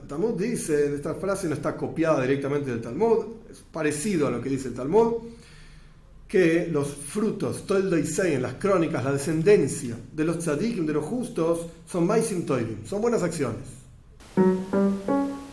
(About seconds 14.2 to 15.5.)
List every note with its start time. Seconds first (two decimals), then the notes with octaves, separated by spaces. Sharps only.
14.37 F#3
14.73 G3
15.08 C#4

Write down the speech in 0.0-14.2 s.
El Talmud dice, esta frase no está copiada directamente del Talmud, es parecido a lo que dice el Talmud que los frutos, Toldo y Sei, en las crónicas, la descendencia de los tzadikim, de los justos, son maisim toivim, son buenas acciones.